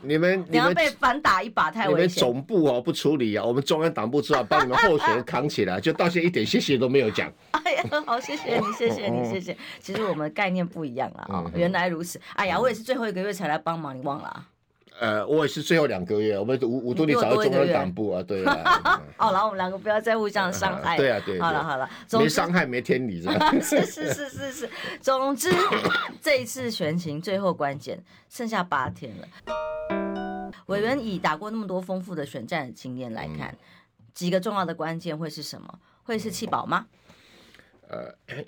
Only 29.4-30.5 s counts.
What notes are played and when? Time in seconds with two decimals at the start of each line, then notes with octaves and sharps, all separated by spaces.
29.47 A#4 D#5 D6
29.90 G3 E4
30.15 F#5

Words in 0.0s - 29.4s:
你们你要被反打一把太危险。你们总部哦不处理啊，我们中央党部只好帮你们候选人扛起来，就到现在一点谢谢都没有讲。哎呀，好谢谢你，谢谢你，谢谢。其实我们概念不一样啊，哦，原来如此。哎呀，我也是最后一个月才来帮忙，你忘了啊？呃，我也是最后两个月，我们五五都你找到中央党部啊，对啊。好了，我们两个不要再互相伤害。对啊，对。好了好了，没伤害没天理是吧？是是是是是。总之，这一次选情最后关键剩下八天了。